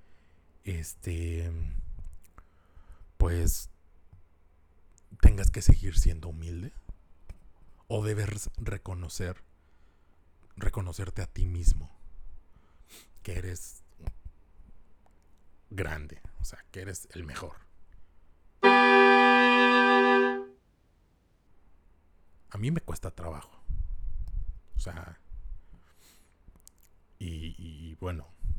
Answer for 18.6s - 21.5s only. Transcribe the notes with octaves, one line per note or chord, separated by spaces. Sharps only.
B3 G4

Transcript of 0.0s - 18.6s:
este, pues tengas que seguir siendo humilde o debes reconocer, reconocerte a ti mismo, que eres grande, o sea, que eres el mejor.